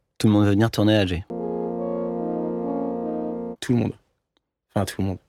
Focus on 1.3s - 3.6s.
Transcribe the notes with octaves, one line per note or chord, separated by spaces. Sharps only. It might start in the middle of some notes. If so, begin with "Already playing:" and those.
Already playing: F2 F3 A#3
G#4
C#5
D#4
C#4
D#4